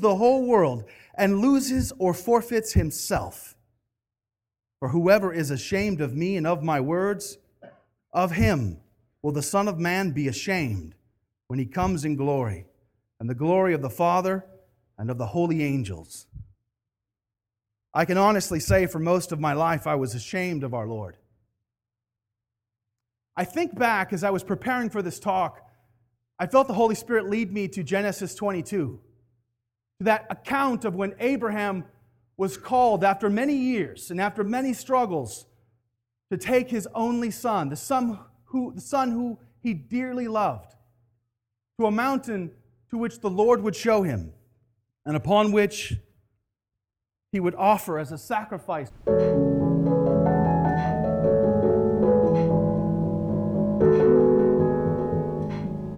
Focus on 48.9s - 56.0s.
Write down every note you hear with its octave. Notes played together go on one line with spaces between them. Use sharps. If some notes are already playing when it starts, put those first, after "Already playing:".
E1 A4 C#5
C#3
E2
C#3 G#4 B4
C#5 E5
E1
F#5 A5
E1
E5 G#5
D#3 F#5 A5
D#5 F#5
A3
C#5 E5
G#1
A4 C#5
G#2 G#4
F#4 A4
A3
G#1
G#4 B4
E3
G#1
E3
G#1
G#1
G#1
D#2 F#4 A4
F#4 A4
B3
G#4
F#4
G#3
F#4
D#2 G#4
D#2
G#4
D#2
G#1
F#3